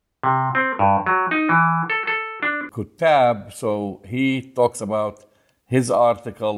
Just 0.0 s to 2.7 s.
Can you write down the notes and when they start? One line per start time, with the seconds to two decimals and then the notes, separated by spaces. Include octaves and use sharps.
0.23 C3
0.55 C4
0.79 G2
1.06 F#3
1.31 D#4
1.49 E3
1.90 A4
2.07 A4
2.43 D4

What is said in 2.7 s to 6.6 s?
Kuttab. So he talks about his article,